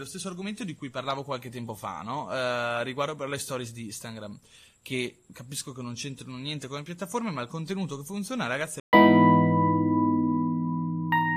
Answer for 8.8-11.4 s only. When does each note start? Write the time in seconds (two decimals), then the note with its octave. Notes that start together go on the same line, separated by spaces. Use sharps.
8.93 G#2 E3 B3 D#4 B5
11.12 A#5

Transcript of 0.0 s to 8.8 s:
stesso argomento di cui parlavo qualche tempo fa, no? Eh, riguardo per le stories di Instagram, che capisco che non c'entrano niente con le piattaforme, ma il contenuto che funziona, ragazzi,